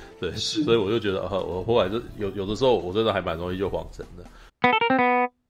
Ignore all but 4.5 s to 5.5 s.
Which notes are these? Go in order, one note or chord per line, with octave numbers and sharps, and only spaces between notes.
B3
A4
A#4
C4
B3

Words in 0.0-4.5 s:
对。所以我就觉得，我后来就有有的时候我真的还蛮容易就恍神的，